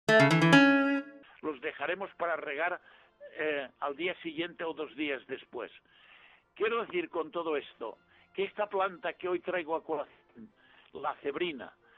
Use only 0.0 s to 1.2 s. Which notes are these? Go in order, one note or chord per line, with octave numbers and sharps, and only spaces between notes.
A3
C#3
E3
E3
C#4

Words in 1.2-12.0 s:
los dejaremos para regar eh, al día siguiente o dos días después. Quiero decir con todo esto que esta planta que hoy traigo a colación, la cebrina,